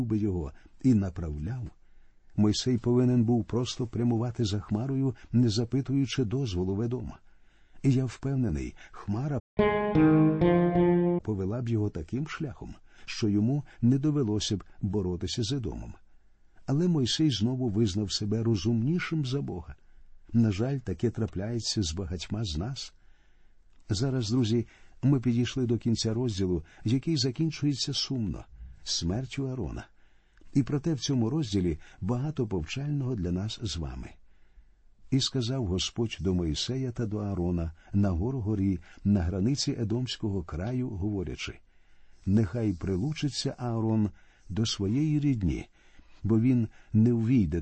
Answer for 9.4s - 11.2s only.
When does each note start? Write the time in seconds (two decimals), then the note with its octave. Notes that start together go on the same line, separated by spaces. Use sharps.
9.59 G#3
9.95 D#3
10.41 F3
10.75 F3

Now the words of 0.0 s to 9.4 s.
би його і направляв. Мойсей повинен був просто прямувати за Хмарою, не запитуючи дозволу ведома. І я впевнений, Хмара